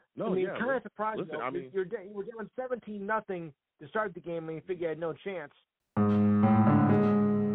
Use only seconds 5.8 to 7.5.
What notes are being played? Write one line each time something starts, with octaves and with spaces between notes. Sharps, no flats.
G#2
A2
D3
G#3